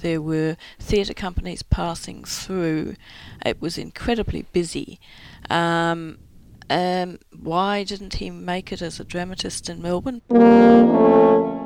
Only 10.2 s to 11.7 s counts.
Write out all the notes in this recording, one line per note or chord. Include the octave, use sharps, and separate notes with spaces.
F2 D3 G3 A#3
A3 C#4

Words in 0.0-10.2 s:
There were theatre companies passing through. It was incredibly busy. Um, um, why didn't he make it as a dramatist in Melbourne?